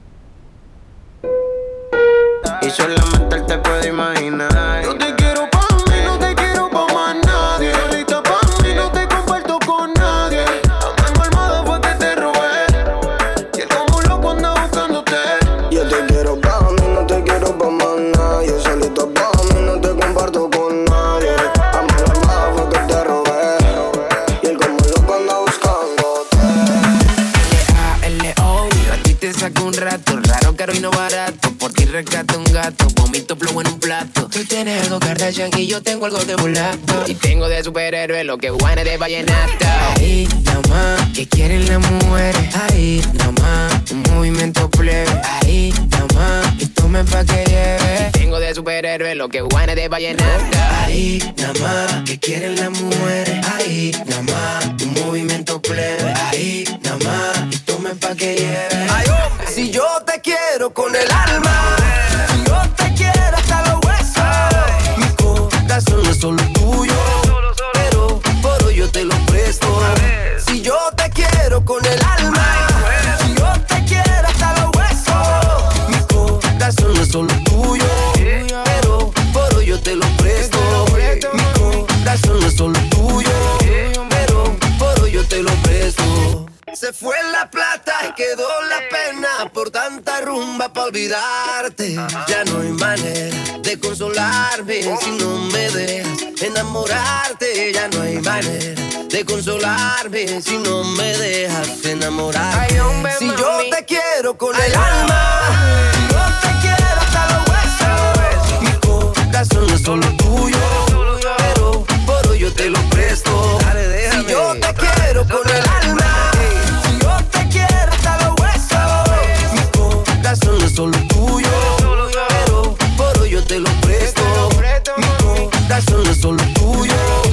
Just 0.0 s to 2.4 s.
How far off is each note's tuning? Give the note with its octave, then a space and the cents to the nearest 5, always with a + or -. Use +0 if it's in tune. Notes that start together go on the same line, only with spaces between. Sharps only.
B4 +40
A#4 +30